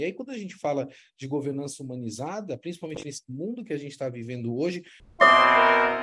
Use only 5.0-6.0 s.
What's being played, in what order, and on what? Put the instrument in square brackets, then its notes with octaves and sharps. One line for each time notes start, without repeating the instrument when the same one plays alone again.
[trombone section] B2 C4 E4 [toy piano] C5 E5 [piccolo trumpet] C6 [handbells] D6 D#6
[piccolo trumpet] A#4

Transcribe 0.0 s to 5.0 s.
E aí, quando a gente fala de governança humanizada, principalmente nesse mundo que a gente está vivendo hoje,